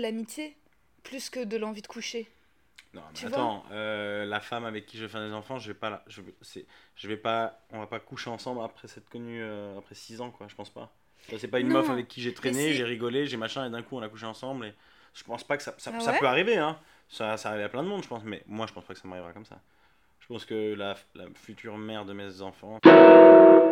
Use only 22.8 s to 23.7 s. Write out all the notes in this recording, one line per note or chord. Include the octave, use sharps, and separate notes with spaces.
E4 F#4 A#4 B4 C#5 E5